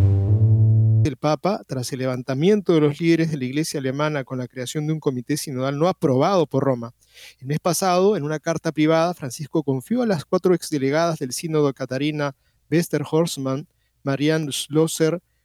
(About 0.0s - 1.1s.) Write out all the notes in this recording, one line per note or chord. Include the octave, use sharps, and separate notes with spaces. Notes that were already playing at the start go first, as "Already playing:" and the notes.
Already playing: G2
A2